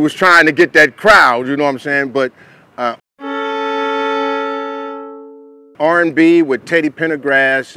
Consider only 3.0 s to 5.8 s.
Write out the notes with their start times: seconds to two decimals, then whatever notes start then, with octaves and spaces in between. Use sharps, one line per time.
3.21 C#4 A4